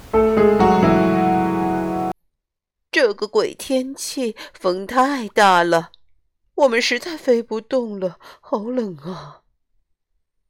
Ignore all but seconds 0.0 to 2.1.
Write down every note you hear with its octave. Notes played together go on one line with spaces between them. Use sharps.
A3 A4
G#3 G#4
F#3 F#4
E3 E4